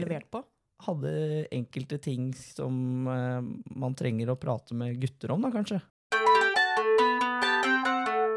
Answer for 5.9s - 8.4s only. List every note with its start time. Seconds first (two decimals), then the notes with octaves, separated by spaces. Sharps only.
6.12 A3 G5
6.26 B5
6.35 G4
6.41 G5
6.56 F#4 A5
6.77 A3
6.98 B3 B5
7.21 B3
7.42 G4 A5
7.63 C4 G5
7.85 C4 F#5
8.06 A3